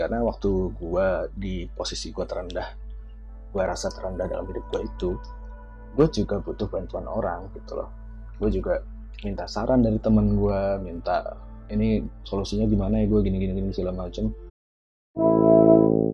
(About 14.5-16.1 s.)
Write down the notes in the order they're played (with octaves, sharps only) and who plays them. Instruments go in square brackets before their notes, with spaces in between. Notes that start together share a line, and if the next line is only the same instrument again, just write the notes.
[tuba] A1 [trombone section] E4